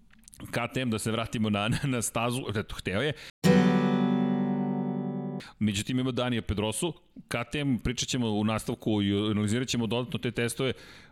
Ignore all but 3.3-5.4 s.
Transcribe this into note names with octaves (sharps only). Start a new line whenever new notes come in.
D3 F#3 G3 B3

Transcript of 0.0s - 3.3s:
KTM, da se vratimo na, na, stazu, eto, hteo je,